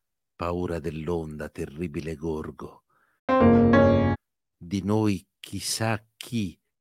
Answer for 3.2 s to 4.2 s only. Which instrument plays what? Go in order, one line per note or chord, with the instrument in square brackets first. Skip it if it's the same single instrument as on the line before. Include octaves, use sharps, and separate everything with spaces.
[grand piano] C4
[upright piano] G1 F2 C#3 [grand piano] A#3
[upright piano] G1 F2 C#3 [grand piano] C#4